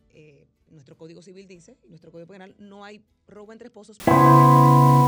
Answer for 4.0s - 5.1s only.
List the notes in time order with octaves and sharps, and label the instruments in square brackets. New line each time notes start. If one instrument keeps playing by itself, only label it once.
[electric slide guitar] C#3 E4 [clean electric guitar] B3 C5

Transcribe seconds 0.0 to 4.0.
eh, nuestro Código Civil dice, y nuestro Código Penal, no hay robo entre esposos